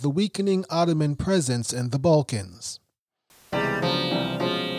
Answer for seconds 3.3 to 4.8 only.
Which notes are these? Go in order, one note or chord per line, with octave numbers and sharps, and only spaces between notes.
C#2 C3 E3 G3 G#3 B3
C#3 F3 F#3 B3 D4
C2 C3 E3 G3
B2 F3 G#3 C#4 F4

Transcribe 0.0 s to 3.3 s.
the weakening Ottoman presence in the Balkans.